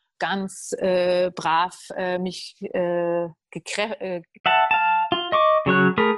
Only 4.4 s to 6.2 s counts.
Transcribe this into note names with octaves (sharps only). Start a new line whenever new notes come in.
E5 F#5 A5
F5 A5
F4
D#5 C#6 D6
C#3 F#3 C#5 F#6
A3 G#4 A#4 B5